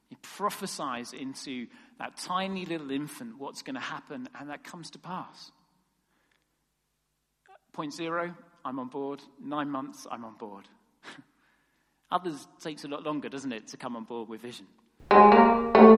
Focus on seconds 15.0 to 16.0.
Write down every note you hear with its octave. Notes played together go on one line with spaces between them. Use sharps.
G#3
A#3
A3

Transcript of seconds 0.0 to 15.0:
He prophesies into that tiny little infant what's going to happen, and that comes to pass. Point zero, I'm on board. Nine months, I'm on board. Others takes a lot longer, doesn't it, to come on board with vision.